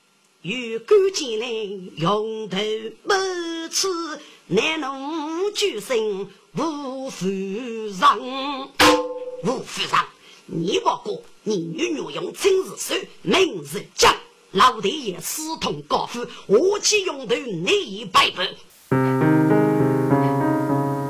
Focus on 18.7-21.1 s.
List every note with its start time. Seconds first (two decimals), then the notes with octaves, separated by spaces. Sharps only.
18.91 C3
19.21 D#3
19.50 G#3
19.80 C3
20.11 C#3
20.40 D#4
20.69 C#3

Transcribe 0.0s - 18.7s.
有干见来用头不吃，难弄举身无夫人，无夫人，你不过你女女用真是手，明日将。老爹爷私通高夫，我去用头你一百分，